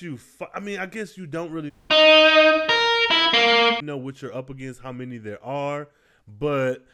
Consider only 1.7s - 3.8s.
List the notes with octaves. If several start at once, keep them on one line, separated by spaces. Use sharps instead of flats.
D#4
A#4
E4
A#3